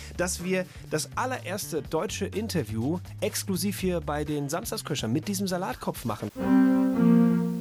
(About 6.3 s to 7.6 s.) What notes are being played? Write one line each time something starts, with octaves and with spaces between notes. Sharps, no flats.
G3 C4
F3 A#3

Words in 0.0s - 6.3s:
dass wir das allererste deutsche Interview exklusiv hier bei den Samstagscrashern mit diesem Salatkopf machen